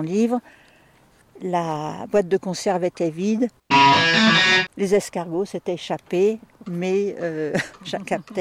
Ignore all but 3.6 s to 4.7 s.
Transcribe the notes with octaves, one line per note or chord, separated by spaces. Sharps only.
C#3
E3
A3
E3
F#3